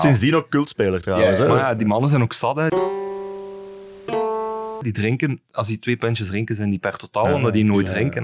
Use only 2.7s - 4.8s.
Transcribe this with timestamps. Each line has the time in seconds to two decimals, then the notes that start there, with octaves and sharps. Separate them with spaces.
2.72 F#3 G3
4.08 A3 A#3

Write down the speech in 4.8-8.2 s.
die drinken, als die twee pintjes drinken, zijn die per totaal, Ja, omdat die nooit ja, drinken.